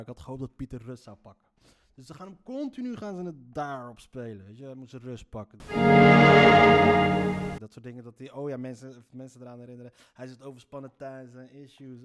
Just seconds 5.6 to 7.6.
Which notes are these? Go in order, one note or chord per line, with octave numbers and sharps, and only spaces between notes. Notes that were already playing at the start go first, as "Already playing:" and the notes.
F#2 D3 A#3 D#4 G#4 F5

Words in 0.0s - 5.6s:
Ik had gehoopt dat Pieter rust zou pakken. Dus ze gaan hem continu gaan ze het daarop spelen. Weet je, moet zijn rust pakken.